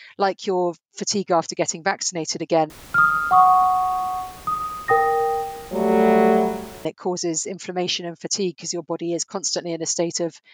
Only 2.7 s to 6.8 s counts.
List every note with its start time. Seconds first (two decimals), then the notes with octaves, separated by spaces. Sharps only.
2.94 D#6 F6
3.31 F#5 C#6 D#6
4.47 D#6
4.88 A#4 G5 D#6 A#6
5.72 F#3 G3 A3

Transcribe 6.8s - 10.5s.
It causes inflammation and fatigue because your body is constantly in a state of